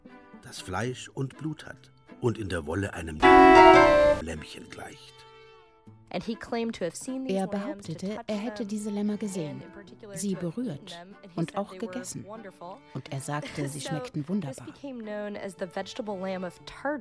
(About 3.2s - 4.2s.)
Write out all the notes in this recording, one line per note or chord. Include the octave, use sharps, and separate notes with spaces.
C#4 E4 F#4
E5 F5 A#5
D4 C5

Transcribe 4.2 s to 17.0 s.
Lämmchen gleicht. Er behauptete, er hätte diese Lämmer gesehen, sie berührt und auch gegessen. Und er sagte, sie schmeckten wunderbar.